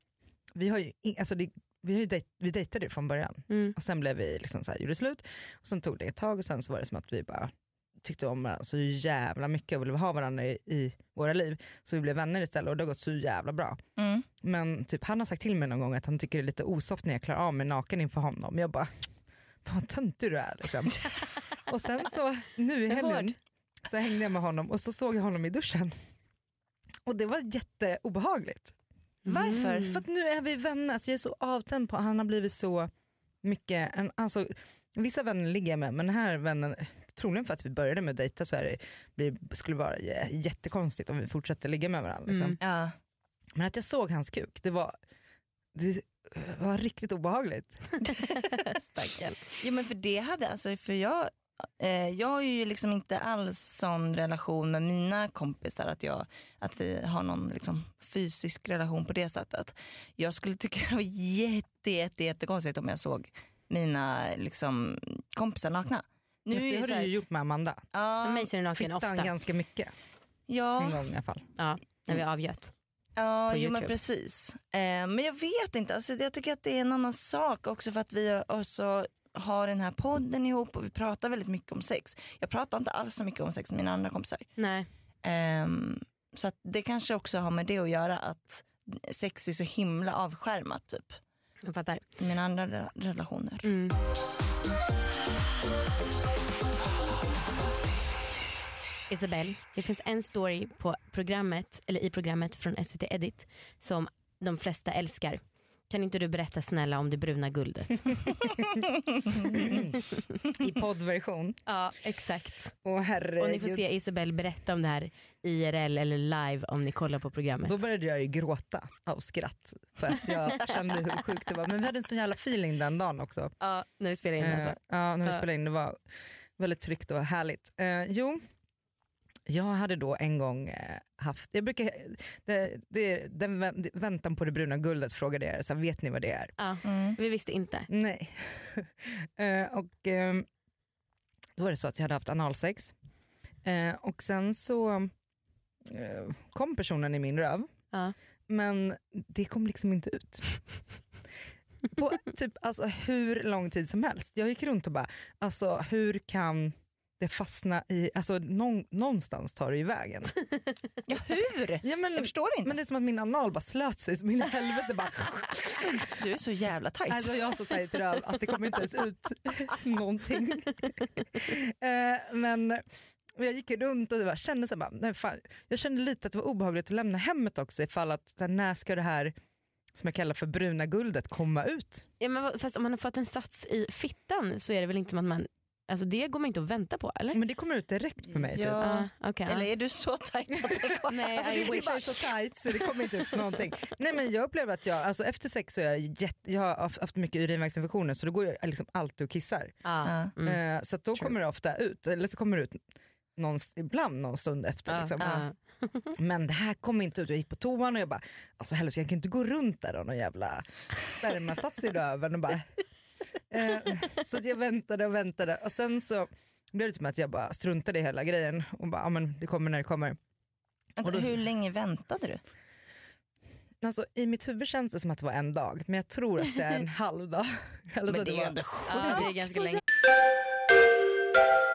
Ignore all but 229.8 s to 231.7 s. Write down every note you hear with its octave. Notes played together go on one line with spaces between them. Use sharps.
A6
C5 G5 G6
G4 A#4 F5 G6
C5 E5 G5 F6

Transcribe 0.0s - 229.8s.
vi har ju, alltså det, vi, har ju dejt, vi dejtade ju från början Mm. och sen blev vi liksom så här, gjorde slut och sen tog det ett tag och sen så var det som att vi bara tyckte om varandra så jävla mycket och ville ha varandra i, i våra liv så vi blev vänner istället och det har gått så jävla bra. Mm. Men typ han har sagt till mig någon gång att han tycker det är lite osoft när jag klarar av mig naken inför honom. Jag bara, fan vad töntig du är liksom. och sen så nu i helgen så hängde jag med honom och så såg jag honom i duschen. Och det var jätteobehagligt. Varför? Mm. För att nu är vi vänner, så jag är så avtänd på han har blivit så mycket, en, alltså, vissa vänner ligger jag med men den här vännen, troligen för att vi började med att dejta så är det, skulle vara jä- jättekonstigt om vi fortsätter ligga med varandra. Liksom. Mm. Ja. Men att jag såg hans kuk, det var, det var riktigt obehagligt. Stackarn. Jo men för det hade, alltså för jag, eh, jag har ju liksom inte alls sån relation med mina kompisar att, jag, att vi har någon liksom fysisk relation på det sättet. Jag skulle tycka det var jätte, jätte, jättekonstigt om jag såg mina liksom, kompisar nakna. Nu är det har du ju gjort med Amanda. ja, Mig ser du naken ofta. ganska mycket, en ja, gång i alla fall. Ja, när vi avgöt. ja jo, men precis. Eh, men jag vet inte, alltså, jag tycker att det är en annan sak också för att vi också har den här podden ihop och vi pratar väldigt mycket om sex. Jag pratar inte alls så mycket om sex med mina andra kompisar. Nej. Ehm, så att det kanske också har med det att göra att sex är så himla avskärmat typ. Jag fattar. I mina andra re- relationer. Mm. Isabelle, det finns en story på programmet, eller i programmet från SVT Edit som de flesta älskar. Kan inte du berätta snälla om det bruna guldet? I poddversion. ja exakt. Åh herregud. Och ni får se Isabelle berätta om det här IRL eller live om ni kollar på programmet. Då började jag ju gråta av skratt för att jag kände hur sjukt det var. Men vi hade en sån jävla feeling den dagen också. Ja, när vi spelar in Eh, alltså. ja, när vi spelade in. Det var väldigt tryggt och härligt. Eh, jo, jag hade då en gång eh, haft, jag brukar, det, det, den vä- väntan på det bruna guldet frågade jag er, så här, vet ni vad det är? Ja, Mm. vi visste inte. Nej. eh, och eh, då var det så att jag hade haft analsex och sen så kom personen i min röv Ja. men det kom liksom inte ut. På typ alltså, hur lång tid som helst. Jag gick runt och bara, alltså hur kan det fastna i, alltså någon, någonstans tar det ju vägen. Ja hur? Ja, men, Jag förstår inte. men det är som att min anal bara slöt sig som in i helvete. Bara, Du är så jävla tajt. alltså jag har så tajt röv att det kommer inte ens ut någonting. eh, men jag gick runt och det var, kände så bara, nej, fan, jag kände lite att det var obehagligt att lämna hemmet också ifall att här, när ska det här som jag kallar för bruna guldet komma ut? Ja, men fast om man har fått en sats i fittan så är det väl inte som att man, alltså det går man inte att vänta på eller? Men det kommer ut direkt för mig. Typ. Ja. Ah, okej, ja. Eller är du så tajt att det går? Nej, Alltså, det är så tight så det kommer inte ut någonting. Nej men jag upplever att jag, alltså efter sex så är jag jätte, jag har haft- haft mycket urinvägsinfektioner så då går jag liksom alltid och kissar. Ja. Mm. Eh, så att då kommer det ofta ut, eller så kommer det ut någon, ibland någon stund efter. Ja, Liksom. ja. Men det här kom inte ut, jag gick på toan och jag bara, alltså helvete jag kan inte gå runt där och någon jävla spermasats i röven och bara. Eh, så att jag väntade och väntade och sen så blev det som att jag bara struntade i hela grejen och bara, ja men det kommer när det kommer. Och då- Hur länge väntade du? Alltså, I mitt huvud känns det som att det var en dag men jag tror att det är en halv dag. Eller så Men det var- är ändå Ja, det är ganska så länge.